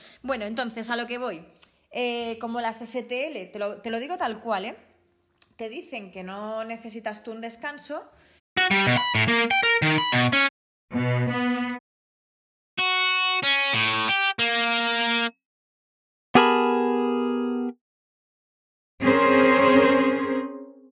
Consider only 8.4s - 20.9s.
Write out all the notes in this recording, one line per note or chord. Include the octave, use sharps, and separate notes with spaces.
F#4
G3
B2
B5
A2
A#3
G5
A#4
D#3
B5
B2
C#4
B2
B3
F#4
C#4
A2
G4
A#3
B3 G4 G#4 A#4 A5 B5
C4 C#4 G#4 A#4 C5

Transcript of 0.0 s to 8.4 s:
Bueno, entonces, a lo que voy. Eh, como las FTL, te lo, te lo digo tal cual, ¿eh? Te dicen que no necesitas tú un descanso,